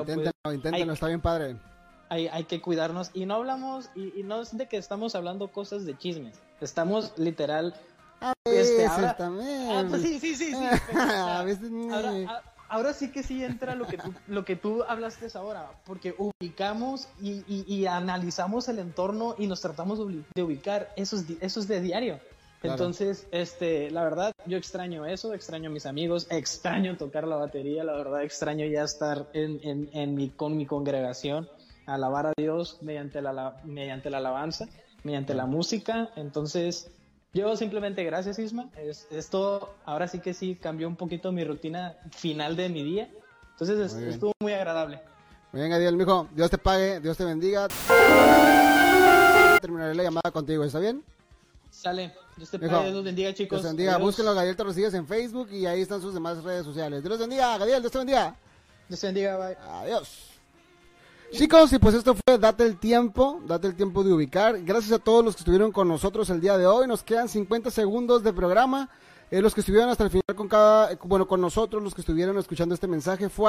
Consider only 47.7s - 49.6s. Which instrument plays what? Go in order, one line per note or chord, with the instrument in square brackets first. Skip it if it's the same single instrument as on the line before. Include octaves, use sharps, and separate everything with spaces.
[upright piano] A#4 C5 [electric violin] F5
[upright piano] G4 A4
C#4 D#4
[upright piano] D4 E4 [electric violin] F#5
[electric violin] G5
[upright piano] F4 [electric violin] F#5
[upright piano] F#4
[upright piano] F4 G4 [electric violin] F5
[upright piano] F#4 G#4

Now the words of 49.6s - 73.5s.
terminaré la llamada contigo, ¿está bien? Sale. Dios te pague, Dios bendiga, chicos. Dios bendiga. Búsquenlo, Gadiel Torrecillas en Facebook y ahí están sus demás redes sociales. Dios bendiga, Gadiel, Dios te bendiga. Dios te bendiga, bye. Adiós. Chicos, y pues esto fue Date el tiempo, date el tiempo de ubicar. Gracias a todos los que estuvieron con nosotros el día de hoy. Nos quedan 50 segundos de programa. Eh, los que estuvieron hasta el final con cada, bueno, con nosotros, los que estuvieron escuchando este mensaje, fue